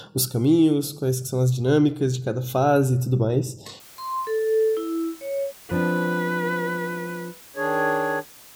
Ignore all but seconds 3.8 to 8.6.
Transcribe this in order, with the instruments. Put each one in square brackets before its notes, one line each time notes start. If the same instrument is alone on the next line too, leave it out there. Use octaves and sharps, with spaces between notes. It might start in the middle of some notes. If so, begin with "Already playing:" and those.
[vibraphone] C6
A4
E4
C#5
[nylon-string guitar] F3 C4 D4 [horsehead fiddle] B4
[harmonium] D#3 D4 G#4 C#5